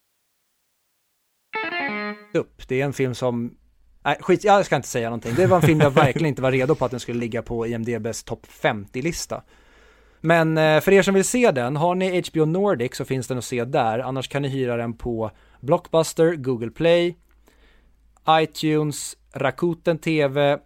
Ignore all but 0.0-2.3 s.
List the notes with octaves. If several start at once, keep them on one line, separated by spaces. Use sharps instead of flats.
A4
E4
F4
C#4
G#3